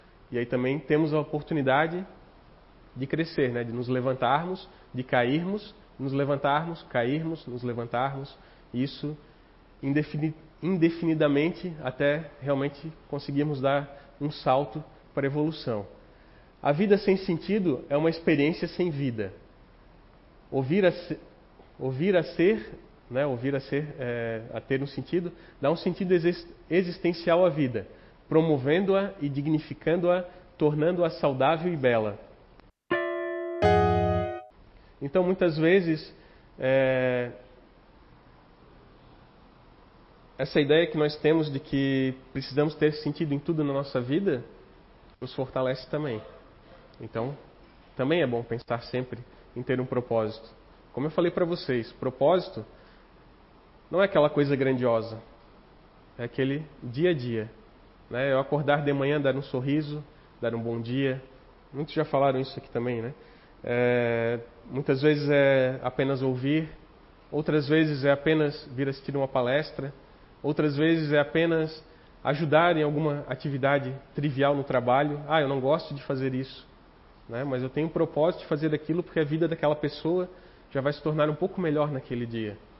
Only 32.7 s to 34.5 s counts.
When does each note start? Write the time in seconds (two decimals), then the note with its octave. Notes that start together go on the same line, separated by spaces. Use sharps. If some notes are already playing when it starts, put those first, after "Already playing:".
32.91 F4 D5 E5
33.62 E2 G2 F3 G#4 D#5 F#5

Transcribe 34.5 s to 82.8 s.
Então, muitas vezes, é, essa ideia que nós temos de que precisamos ter sentido em tudo na nossa vida nos fortalece também. Então, também é bom pensar sempre em ter um propósito. Como eu falei para vocês, propósito não é aquela coisa grandiosa, é aquele dia a dia. Né? Eu acordar de manhã, dar um sorriso, dar um bom dia. Muitos já falaram isso aqui também, né? É, muitas vezes é apenas ouvir, outras vezes é apenas vir assistir uma palestra, outras vezes é apenas ajudar em alguma atividade trivial no trabalho. Ah, eu não gosto de fazer isso, né? mas eu tenho um propósito de fazer aquilo porque a vida daquela pessoa já vai se tornar um pouco melhor naquele dia.